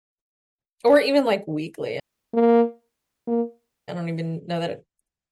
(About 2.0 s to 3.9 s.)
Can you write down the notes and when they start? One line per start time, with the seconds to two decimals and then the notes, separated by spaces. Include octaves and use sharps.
2.34 A#3
3.27 A#3